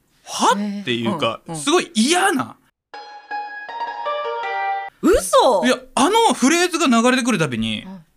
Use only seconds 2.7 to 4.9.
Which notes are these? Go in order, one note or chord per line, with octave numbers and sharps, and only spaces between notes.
G#5
G#5
A#5
A#5
G#5
D5
A#4
G4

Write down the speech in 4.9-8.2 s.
嘘？いやあのフレーズが流れてくるたびに、